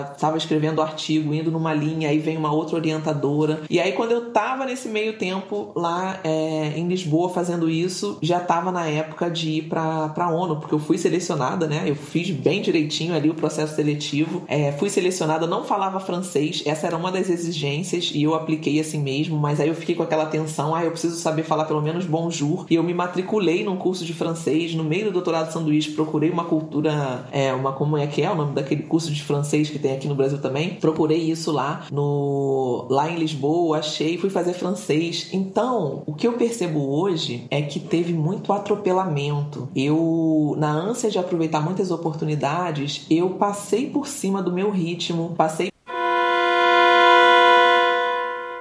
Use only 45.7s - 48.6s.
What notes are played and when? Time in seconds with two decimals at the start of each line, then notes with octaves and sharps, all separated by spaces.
45.91 F4 B4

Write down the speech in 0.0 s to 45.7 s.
estava escrevendo artigo, indo numa linha, aí vem uma outra orientadora. E aí, quando eu tava nesse meio tempo lá é, em Lisboa fazendo isso, já tava na época de ir pra, pra ONU, porque eu fui selecionada, né? Eu fiz bem direitinho ali o processo seletivo. É, fui selecionada, não falava francês, essa era uma das exigências e eu apliquei assim mesmo, mas aí eu fiquei com aquela tensão, ah, eu preciso saber falar pelo menos bonjour. E eu me matriculei num curso de francês, no meio do doutorado sanduíche, procurei uma cultura, é, uma como é que é o nome daquele curso de francês que tem aqui no Brasil também. Procurei isso lá no lá em Lisboa, achei, fui fazer francês. Então, o que eu percebo hoje é que teve muito atropelamento. Eu, na ânsia de aproveitar muitas oportunidades, eu passei por cima do meu ritmo, passei